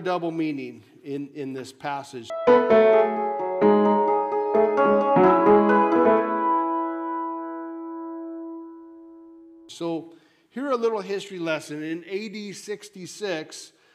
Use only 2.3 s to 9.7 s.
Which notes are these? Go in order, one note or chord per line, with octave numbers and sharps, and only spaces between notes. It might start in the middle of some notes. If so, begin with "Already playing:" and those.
Already playing: E5
B3 A4
F#3 A3
G#4
G#4
F#3
G#3 D#4
D#4
G#4
G#4
A3 G#4
C#4
G#3
C#4
F#3
E4
G#3 G#4
B4
B3 E4
A3